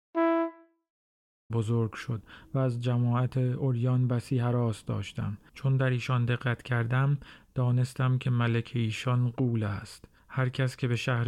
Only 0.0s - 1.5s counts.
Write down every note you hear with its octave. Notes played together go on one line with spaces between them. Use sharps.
E4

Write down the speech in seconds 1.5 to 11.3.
بزرگ شد و از جماعت اوریان بسی حراس داشتم. چون در ایشان دقت کردم دانستم که ملک ایشان قول است. هر کس که به شهر